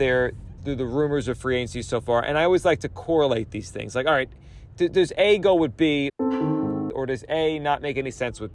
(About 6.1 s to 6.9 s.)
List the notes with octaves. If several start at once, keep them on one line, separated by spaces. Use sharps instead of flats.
C4 A4
D#3
G#2